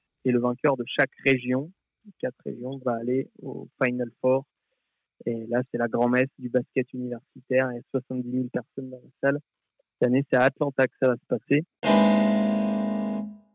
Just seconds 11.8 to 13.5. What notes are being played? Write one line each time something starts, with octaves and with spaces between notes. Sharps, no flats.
D#2 C3 G#3 D4 B4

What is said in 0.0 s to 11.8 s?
Et le vainqueur de chaque région, quatre régions, va aller au Final Four. Et là, c'est la grand-messe du basket universitaire. Il y a 70 000 personnes dans la salle. Cette année, c'est à Atlanta que ça va se passer.